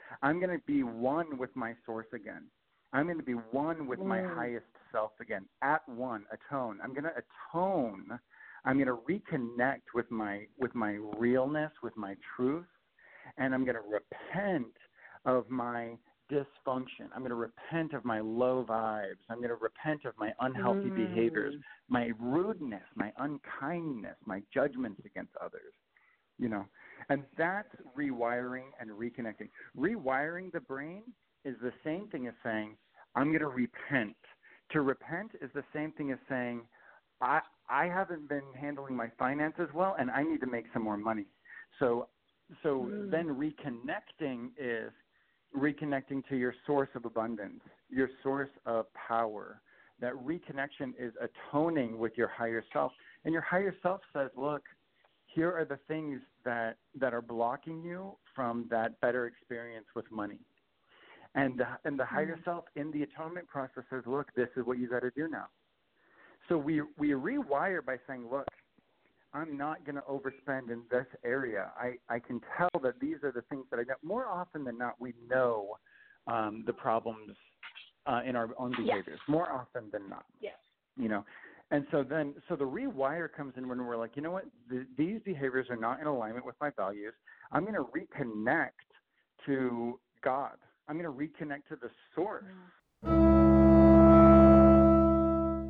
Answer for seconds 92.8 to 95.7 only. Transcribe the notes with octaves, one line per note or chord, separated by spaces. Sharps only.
C#2 E4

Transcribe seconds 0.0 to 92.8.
I'm going to be one with my source again. I'm going to be one with my Mm. highest self again. At one, atone. I'm going to atone. I'm going to reconnect with my with my realness, with my truth, and I'm going to repent of my dysfunction. I'm going to repent of my low vibes. I'm going to repent of my unhealthy Mm. behaviors, my rudeness, my unkindness, my judgments against others. You know, and that's rewiring and reconnecting. Rewiring the brain is the same thing as saying, I'm going to repent. To repent is the same thing as saying, I I haven't been handling my finances well and I need to make some more money. So so Mm. then reconnecting is reconnecting to your source of abundance, your source of power. That reconnection is atoning with your higher self. And your higher self says, look, here are the things that that are blocking you from that better experience with money. And the, and the higher Mm. self in the atonement process says, look, this is what you got to do now. So we we rewire by saying, look, I'm not going to overspend in this area. I I can tell that these are the things that I know. More often than not, we know um, the problems uh, in our own Yes. behaviors. More often than not Yes. you know and so then so the rewire comes in when we're like you know what? Th- these behaviors are not in alignment with my values. I'm going to reconnect to god. I'm going to reconnect to the source